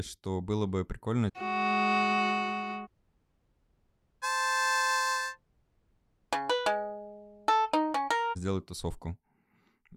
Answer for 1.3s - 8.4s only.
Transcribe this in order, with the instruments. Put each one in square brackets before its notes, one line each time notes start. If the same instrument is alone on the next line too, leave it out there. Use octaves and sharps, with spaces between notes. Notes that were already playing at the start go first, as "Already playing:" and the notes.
[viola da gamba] G#3 F#4
[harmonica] C5 A5
[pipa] C#3
B4
G#3
A4
D#4
C#4
A#4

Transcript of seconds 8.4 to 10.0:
сделать тусовку.